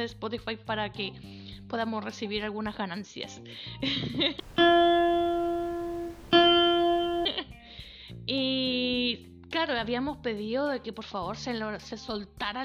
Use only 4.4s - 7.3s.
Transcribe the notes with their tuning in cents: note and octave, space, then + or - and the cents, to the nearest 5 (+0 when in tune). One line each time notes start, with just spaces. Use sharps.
F4 -30
F4 -20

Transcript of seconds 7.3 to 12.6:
y Claro, habíamos pedido de que por favor se, se soltara